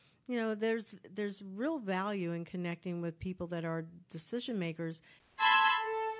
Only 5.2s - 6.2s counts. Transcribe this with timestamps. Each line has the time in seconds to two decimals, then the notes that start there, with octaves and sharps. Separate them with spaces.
5.41 A5 B5 C6 E6 G#6
5.81 A4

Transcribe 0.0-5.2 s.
you know, there's there's real value in connecting with people that are decision makers